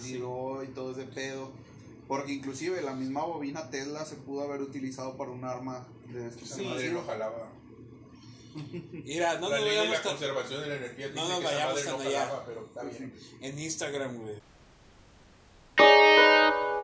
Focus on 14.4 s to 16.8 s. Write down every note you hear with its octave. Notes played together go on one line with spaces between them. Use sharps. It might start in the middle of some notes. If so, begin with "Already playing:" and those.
D#4 G#4 C#5 D5
B4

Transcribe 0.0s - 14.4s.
suicidó y todo ese pedo. Porque inclusive la misma bobina Tesla se pudo haber utilizado para un arma de destrucción Esa madre masiva. no jalaba. Mira, no la nos vayamos la tan- conservación de la energía No nos vayamos madre no tan allá. jalaba, pero está bien. en Instagram, güey.